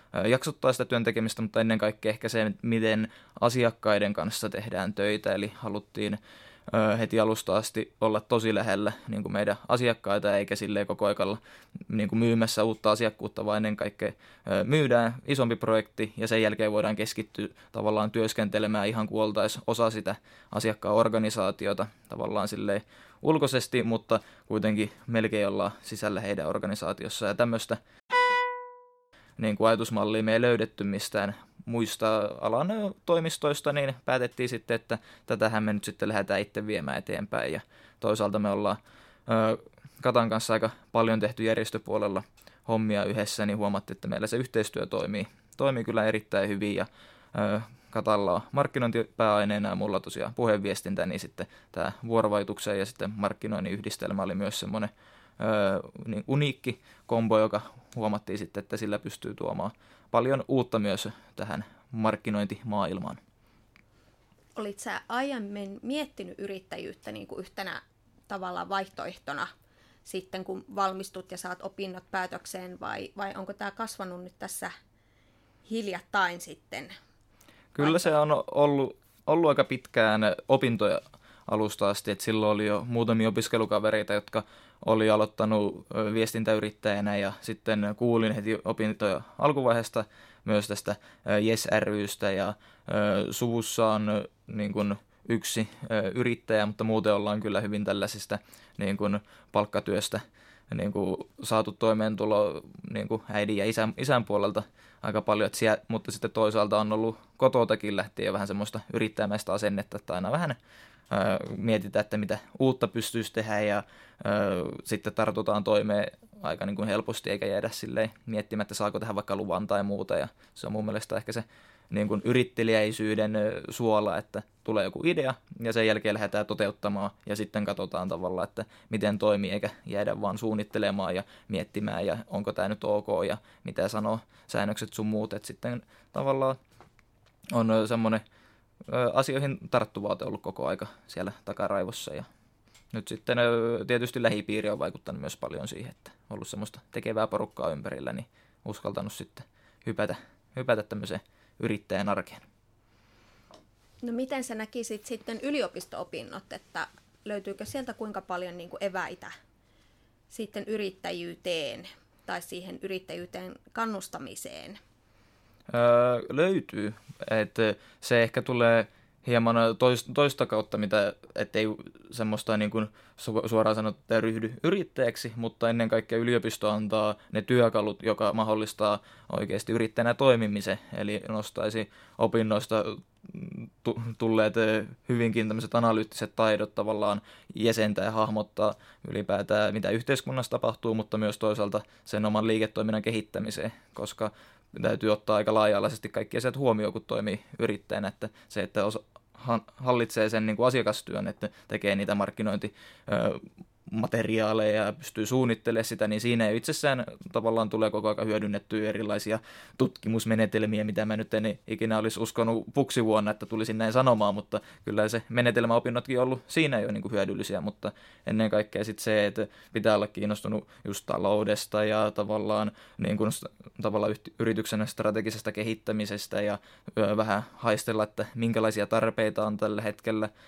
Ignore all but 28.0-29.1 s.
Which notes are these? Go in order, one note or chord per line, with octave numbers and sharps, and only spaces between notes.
B4